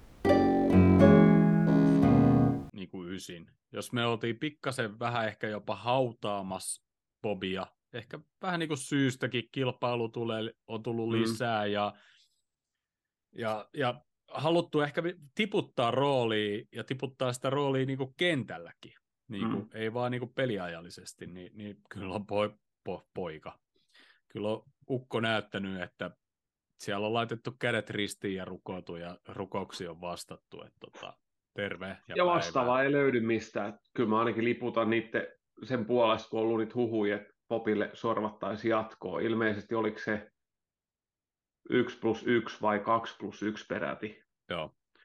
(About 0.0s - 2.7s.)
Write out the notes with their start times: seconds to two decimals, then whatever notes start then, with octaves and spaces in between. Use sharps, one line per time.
0.25 F#1 G4 D5
0.70 F#2 E4
0.99 E3 G#3 C#5
1.67 C#2
2.02 D#2 B2